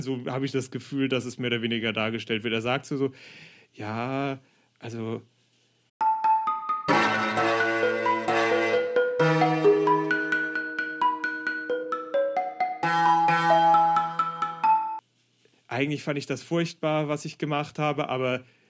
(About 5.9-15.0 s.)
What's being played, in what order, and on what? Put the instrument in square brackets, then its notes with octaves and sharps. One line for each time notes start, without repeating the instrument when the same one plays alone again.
[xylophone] A5
A5
D#6
D#6
[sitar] F#2
[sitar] G#2 [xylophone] G#5
[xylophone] F#6
[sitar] A2 [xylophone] F#5
[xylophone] F#6
B4
B5
[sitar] A2 [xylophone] F#5
[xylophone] B4
B4
B4
[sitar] D#3 [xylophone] B4
[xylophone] F#5
G#4
B5
F#6
F#6
F#6
F#6
B5
F#6
F#6
B4
E6
C#5
F#5
F#5
[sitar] E3 [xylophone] G#5
[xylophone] B5
[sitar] E3 [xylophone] G#5
[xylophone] E5
E6
E6
E6
E6
A5